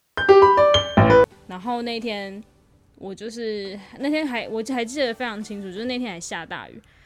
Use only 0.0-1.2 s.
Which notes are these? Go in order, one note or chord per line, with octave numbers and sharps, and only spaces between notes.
G6
G4
B5
D5
G7
A1
B4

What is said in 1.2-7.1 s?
然后那天我就是那天还我还记得非常清楚，就是那天还下大雨。